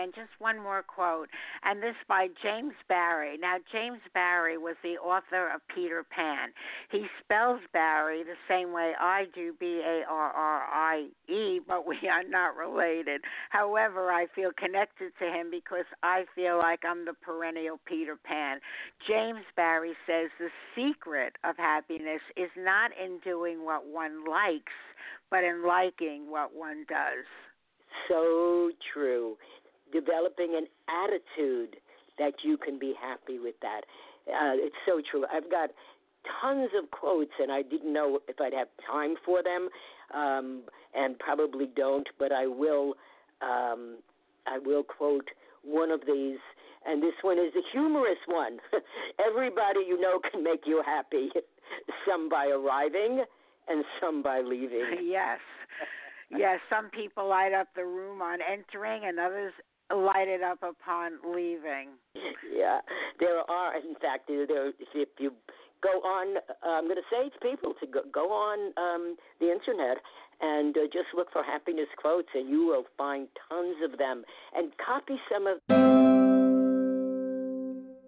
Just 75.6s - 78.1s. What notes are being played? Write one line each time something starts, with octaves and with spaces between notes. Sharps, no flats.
G3 C4 E5